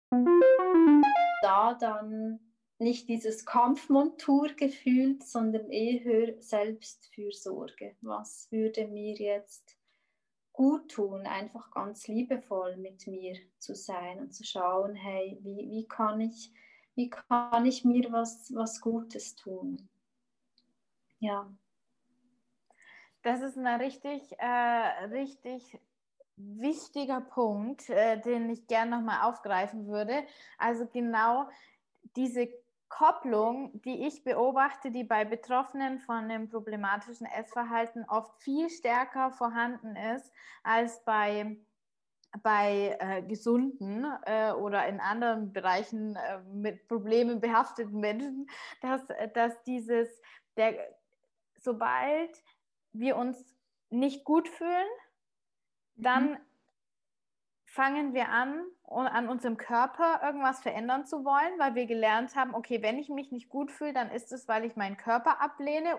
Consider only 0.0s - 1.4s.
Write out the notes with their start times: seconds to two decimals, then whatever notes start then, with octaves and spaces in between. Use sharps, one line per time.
0.12 B3
0.26 F4
0.41 C5
0.59 F#4
0.74 E4
0.87 D4
1.03 G#5
1.16 F5